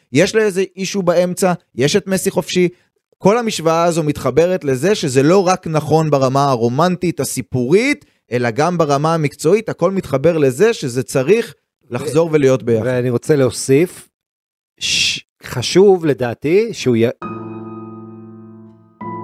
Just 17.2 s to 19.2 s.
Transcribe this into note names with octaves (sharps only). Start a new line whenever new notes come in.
A2 F3 D#6
A2 F3 B5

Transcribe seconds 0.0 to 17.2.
יש לה איזה אישו באמצע, יש את מסי חופשי. כל המשוואה הזו מתחברת לזה שזה לא רק נכון ברמה הרומנטית, הסיפורית, אלא גם ברמה המקצועית, הכל מתחבר לזה שזה צריך לחזור ולהיות ביחד. ואני רוצה להוסיף, ש... חשוב לדעתי שהוא י...